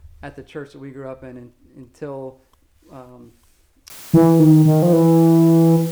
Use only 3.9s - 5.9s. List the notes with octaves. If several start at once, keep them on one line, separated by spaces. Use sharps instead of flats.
E3
D#3
D#3
F3
E3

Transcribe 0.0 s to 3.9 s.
at the church that we grew up in, in until um,